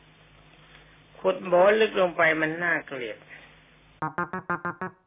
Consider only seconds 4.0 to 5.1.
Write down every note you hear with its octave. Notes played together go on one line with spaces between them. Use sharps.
D#3
F3
F#3
F3
F3
F#3